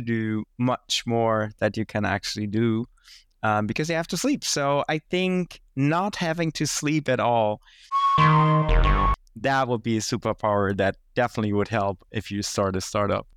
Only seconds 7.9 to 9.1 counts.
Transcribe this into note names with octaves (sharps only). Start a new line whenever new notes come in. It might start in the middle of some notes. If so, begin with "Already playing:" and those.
C#6
D#3 C6
E1 A#4
G1 C#6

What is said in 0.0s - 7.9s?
do much more that you can actually do um, because they have to sleep. So I think not having to sleep at all